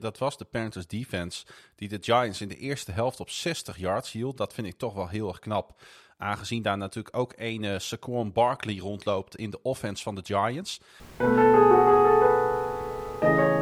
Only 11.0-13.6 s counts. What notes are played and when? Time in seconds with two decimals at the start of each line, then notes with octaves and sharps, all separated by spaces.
11.20 B2 A3 B4
11.37 A4
11.54 G#4
11.71 F#4
11.87 G#4
12.05 A4
12.22 B4
13.21 C#3 E3 A3 D#5
13.38 C#5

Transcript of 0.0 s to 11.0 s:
Dat was de Panthers defense. Die de Giants in de eerste helft op 60 yards hield. Dat vind ik toch wel heel erg knap. Aangezien daar natuurlijk ook een Saquon Barkley rondloopt in de offense van de Giants